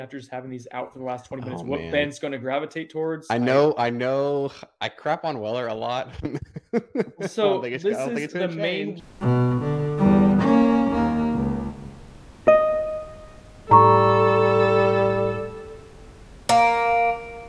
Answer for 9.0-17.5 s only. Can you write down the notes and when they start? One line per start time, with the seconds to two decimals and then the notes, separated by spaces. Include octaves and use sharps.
9.21 B2
9.62 D3
9.98 E2 G3
10.41 A#3 C#4
10.91 D#2 A#3
11.33 C#2
12.48 D#5
13.71 A2 G3 A4 A#5 C#6
16.49 A#3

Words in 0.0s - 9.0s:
after just having these out for the last 20 minutes Oh, what man. Ben's going to gravitate towards. I know, I know, I crap on Weller a lot. So don't think it's- this I is the main.